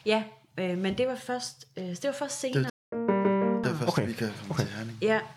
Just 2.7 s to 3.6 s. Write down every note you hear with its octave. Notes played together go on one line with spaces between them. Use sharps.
A#3
G3
G3
A#3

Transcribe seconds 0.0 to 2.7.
Ja, øh, men det var først, øh, det var først det senere.